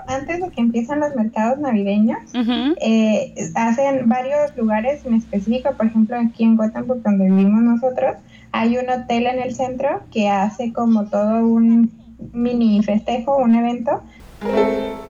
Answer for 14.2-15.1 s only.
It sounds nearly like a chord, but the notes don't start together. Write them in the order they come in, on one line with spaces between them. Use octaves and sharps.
G#3 A#4 C4 A3 A4